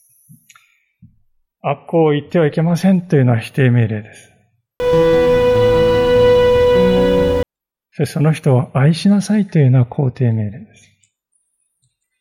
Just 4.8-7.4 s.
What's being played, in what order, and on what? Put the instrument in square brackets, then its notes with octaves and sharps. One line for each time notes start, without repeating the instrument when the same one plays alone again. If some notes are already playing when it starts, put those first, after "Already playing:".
Already playing: [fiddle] B4
[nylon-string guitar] E3
B3
A2
A2
E3
B3
A2
E2
B2
F#3
C#4
E2